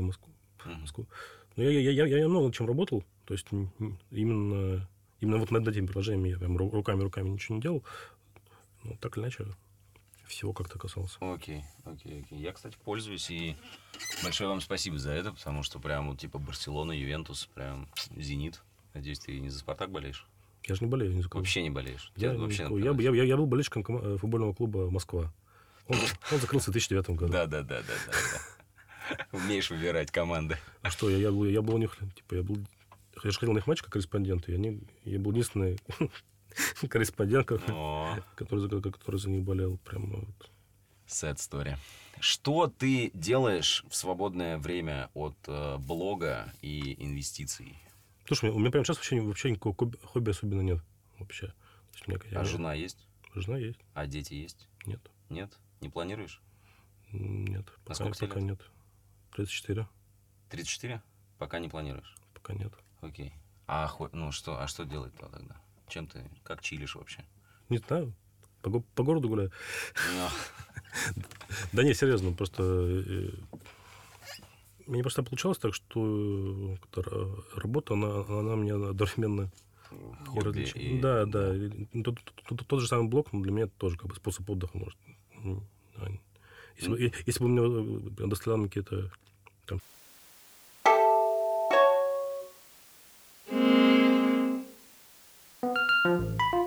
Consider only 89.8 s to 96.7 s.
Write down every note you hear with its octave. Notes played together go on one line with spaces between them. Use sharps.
G4 A4 E5 A5
F#4 C#5
G#3 A#3 C4
B3
F6
F6
F3
A1
B5
F4